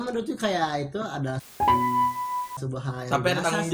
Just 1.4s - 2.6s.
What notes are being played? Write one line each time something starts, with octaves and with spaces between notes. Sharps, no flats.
G#5
B2 B5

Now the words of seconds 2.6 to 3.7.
sebuah hal yang sampai biasa tanggung sih,